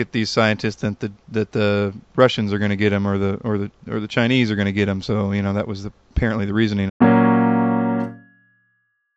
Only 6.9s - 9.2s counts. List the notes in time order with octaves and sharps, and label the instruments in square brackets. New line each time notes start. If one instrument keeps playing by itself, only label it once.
[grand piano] A#2 F#3 A#3 C#4